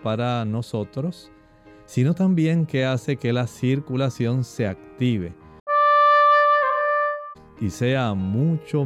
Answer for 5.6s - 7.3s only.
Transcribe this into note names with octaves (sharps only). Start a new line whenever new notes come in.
D5
C5
D5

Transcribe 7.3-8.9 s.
y sea mucho